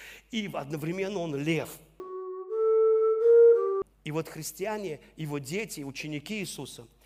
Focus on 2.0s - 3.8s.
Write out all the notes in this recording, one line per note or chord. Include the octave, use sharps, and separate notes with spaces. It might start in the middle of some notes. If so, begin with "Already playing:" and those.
Already playing: F#4
A4
A#4
G4